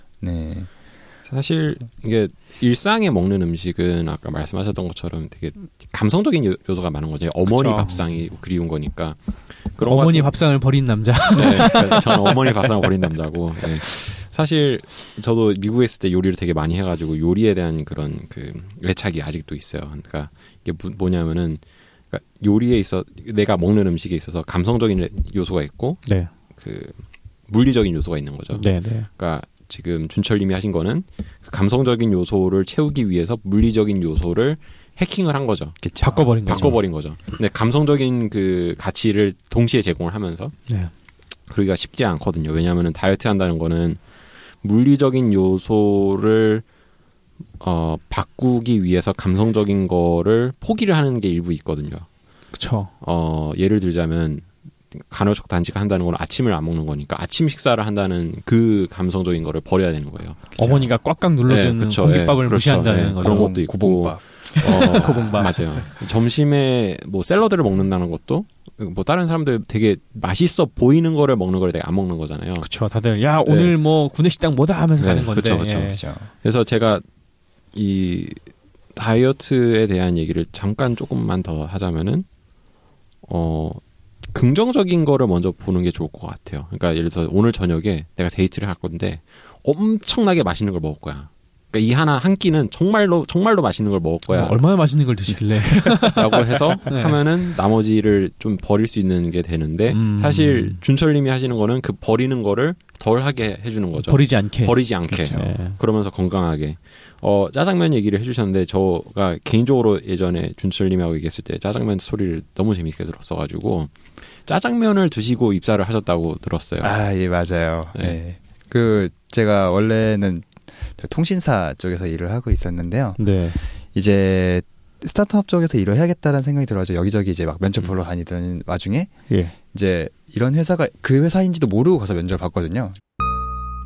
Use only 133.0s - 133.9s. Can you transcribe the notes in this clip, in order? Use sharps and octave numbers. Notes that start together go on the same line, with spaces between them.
B1 D#6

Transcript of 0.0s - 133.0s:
네. 사실 이게 일상에 먹는 음식은 아까 말씀하셨던 것처럼 되게 감성적인 요소가 많은 거죠. 어머니 그쵸. 밥상이 그리운 거니까. 그런 어머니 밥상을 버린 남자. 네, 저는 어머니 밥상을 버린 남자고. 네. 사실 저도 미국에 있을 때 요리를 되게 많이 해가지고 요리에 대한 그런 그 애착이 아직도 있어요. 그러니까 이게 뭐냐면은 그러니까 요리에 있어 내가 먹는 음식에 있어서 감성적인 요소가 있고 네. 그 물리적인 요소가 있는 거죠. 네, 네. 그러니까 지금 준철님이 하신 거는 그 감성적인 요소를 채우기 위해서 물리적인 요소를 해킹을 한 거죠. 그쵸. 바꿔버린 거죠. 바꿔버린 거죠. 근데 감성적인 그 가치를 동시에 제공을 하면서 네. 그러기가 쉽지 않거든요. 왜냐하면 다이어트 한다는 거는 물리적인 요소를 어, 바꾸기 위해서 감성적인 거를 포기를 하는 게 일부 있거든요. 그렇죠. 어, 예를 들자면 간헐적 단식을 한다는 건 아침을 안 먹는 거니까 아침 식사를 한다는 그 감성적인 거를 버려야 되는 거예요. 그쵸? 어머니가 꽉꽉 눌러주는 네, 공깃밥을 네, 무시한다는 네, 거죠. 그런 것도 있고 고봉밥. 어, 고봉밥 맞아요. 점심에 뭐 샐러드를 먹는다는 것도 뭐 다른 사람들 되게 맛있어 보이는 거를 먹는 걸 되게 안 먹는 거잖아요. 그렇죠. 다들 야 오늘 네. 뭐 구내식당 뭐다 하면서 네, 가는 건데. 그렇죠, 그렇죠. 예. 그래서 제가 이 다이어트에 대한 얘기를 잠깐 조금만 더 하자면은 어 긍정적인 거를 먼저 보는 게 좋을 것 같아요. 그러니까 예를 들어서 오늘 저녁에 내가 데이트를 할 건데 엄청나게 맛있는 걸 먹을 거야. 그러니까 이 하나 한 끼는 정말로 정말로 맛있는 걸 먹을 거야. 어, 얼마나 맛있는 걸 드실래? 라고 해서 네. 하면은 나머지를 좀 버릴 수 있는 게 되는데 음. 사실 준철님이 하시는 거는 그 버리는 거를 덜 하게 해주는 거죠. 버리지 않게. 버리지 않게. 그렇죠. 네. 그러면서 건강하게. 어, 짜장면 얘기를 해주셨는데, 저가 개인적으로 예전에 준철님하고 얘기했을 때 짜장면 소리를 너무 재밌게 들었어가지고, 짜장면을 드시고 입사를 하셨다고 들었어요. 아, 예, 맞아요. 네. 네. 그, 제가 원래는 통신사 쪽에서 일을 하고 있었는데요. 네. 이제 스타트업 쪽에서 일을 해야겠다는 생각이 들어서 여기저기 이제 막 면접 보러 음. 다니던 와중에 예. 이제 이런 회사가 그 회사인지도 모르고 가서 면접을 봤거든요.